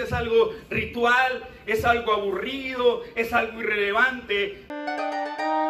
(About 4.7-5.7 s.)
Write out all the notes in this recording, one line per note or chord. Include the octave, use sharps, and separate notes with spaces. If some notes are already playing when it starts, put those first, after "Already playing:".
Already playing: D4 C5
F#5
D#5 G5
G5 A#5
F#5 A5
D#4 G5 A#5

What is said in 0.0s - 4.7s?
es algo ritual, es algo aburrido, es algo irrelevante.